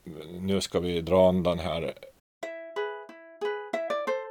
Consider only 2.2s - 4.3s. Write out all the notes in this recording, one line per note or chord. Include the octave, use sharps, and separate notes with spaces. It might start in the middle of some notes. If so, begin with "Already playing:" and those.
E4 E5
G#4 B4
E4
G#4 B4
E4 E5
D5
A4 C5